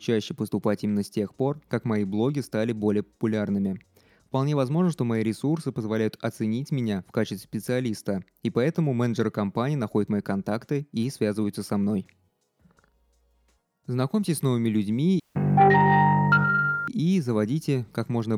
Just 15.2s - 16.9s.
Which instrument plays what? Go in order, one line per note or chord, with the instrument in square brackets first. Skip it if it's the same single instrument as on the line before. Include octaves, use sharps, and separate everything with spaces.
[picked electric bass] D3 G3
[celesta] G4 G5
A#5 A#6
F6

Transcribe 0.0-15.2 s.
чаще поступать именно с тех пор, как мои блоги стали более популярными. Вполне возможно, что мои ресурсы позволяют оценить меня в качестве специалиста, и поэтому менеджеры компании находят мои контакты и связываются со мной. Знакомьтесь с новыми людьми